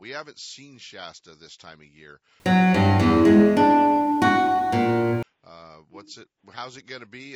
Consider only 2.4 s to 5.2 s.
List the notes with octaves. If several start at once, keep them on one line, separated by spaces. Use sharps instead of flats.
F#3
G2
E2
G#3
D4
F#4
A#2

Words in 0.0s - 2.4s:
We haven't seen Shasta this time of year.